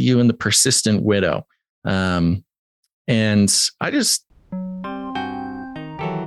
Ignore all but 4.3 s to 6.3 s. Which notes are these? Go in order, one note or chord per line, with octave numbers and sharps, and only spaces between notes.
F#3
G3 C4 C6
G2 F#4 G5 G#5 G6
D#3 D#4 A#5
D#3 E3 F#3 G4 A4 C#5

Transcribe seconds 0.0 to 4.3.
you in the persistent widow. Um, and I just